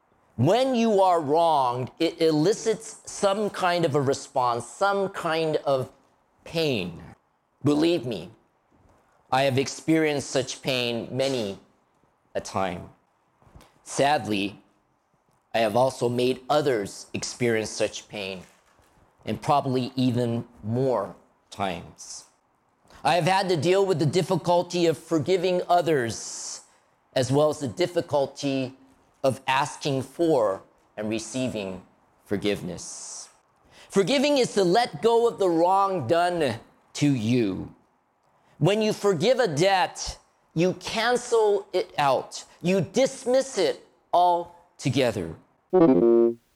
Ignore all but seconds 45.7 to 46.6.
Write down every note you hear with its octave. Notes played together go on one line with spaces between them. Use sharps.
F#3
E3
C3
F2
A#2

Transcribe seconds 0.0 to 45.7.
When you are wronged, it elicits some kind of a response, some kind of pain. Believe me, I have experienced such pain many a time. Sadly, I have also made others experience such pain, and probably even more times. I have had to deal with the difficulty of forgiving others, as well as the difficulty of asking for and receiving forgiveness. Forgiving is to let go of the wrong done to you. When you forgive a debt, you cancel it out, you dismiss it altogether.